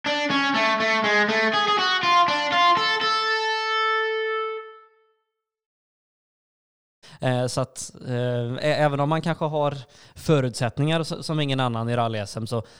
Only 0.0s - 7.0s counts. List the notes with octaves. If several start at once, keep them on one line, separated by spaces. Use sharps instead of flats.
D4
C#4
A3
A3
G#3
A3
G#4
G#4
F#4
F4
D4
F4
A4
A4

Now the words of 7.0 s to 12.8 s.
Eh, så att eh, även om man kanske har förutsättningar som ingen annan i rally-SM så